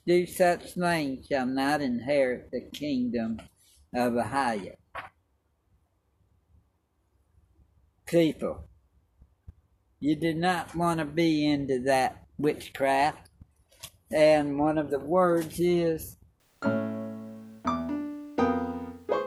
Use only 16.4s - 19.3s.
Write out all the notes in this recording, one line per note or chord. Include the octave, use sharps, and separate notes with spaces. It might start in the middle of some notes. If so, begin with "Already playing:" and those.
A2 C#4 F6
E2 D6
D4
F2 B3 A#4 F5 G5 D#6
G#4 B4 C5 C#6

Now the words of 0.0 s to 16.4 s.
do such things shall not inherit the kingdom of Ahaya. People, you do not want to be into that witchcraft. And one of the words is